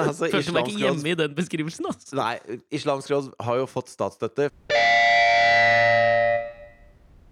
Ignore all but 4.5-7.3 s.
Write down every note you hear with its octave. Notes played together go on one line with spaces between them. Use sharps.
D5 F5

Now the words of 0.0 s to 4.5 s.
altså Følte meg ikke hjemme i den beskrivelsen, altså. Nei, Islamsk råd har jo fått statsstøtte